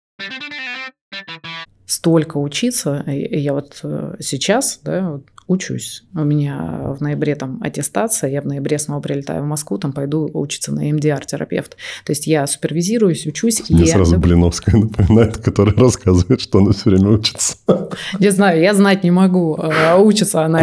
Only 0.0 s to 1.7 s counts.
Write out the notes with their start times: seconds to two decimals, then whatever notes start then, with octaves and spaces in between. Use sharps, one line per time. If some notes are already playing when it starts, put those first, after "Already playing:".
0.20 G3
0.30 C4
0.40 D4
0.51 D4
0.58 C4
0.67 B3
0.74 C4
1.13 G3
1.29 E3
1.45 E3